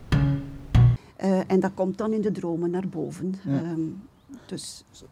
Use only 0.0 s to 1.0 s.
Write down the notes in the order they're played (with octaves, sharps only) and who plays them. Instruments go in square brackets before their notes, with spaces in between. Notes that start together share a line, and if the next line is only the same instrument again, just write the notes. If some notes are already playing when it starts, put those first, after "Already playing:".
[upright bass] C#3
B2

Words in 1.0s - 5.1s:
eh, en dat komt dan in de dromen naar boven. Ja. Ehm, dus